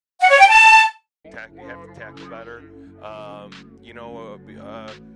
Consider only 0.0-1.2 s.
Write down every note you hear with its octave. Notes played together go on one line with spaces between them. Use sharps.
F#5
C#5
G5
A5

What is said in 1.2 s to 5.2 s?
Tack, we have to tackle better. Um, you know, uh, uh,